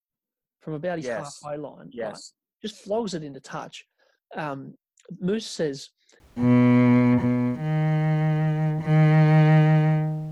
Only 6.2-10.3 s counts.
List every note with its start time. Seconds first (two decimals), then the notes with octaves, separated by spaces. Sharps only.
6.40 B2
7.21 B2
7.61 D#3
8.82 D#3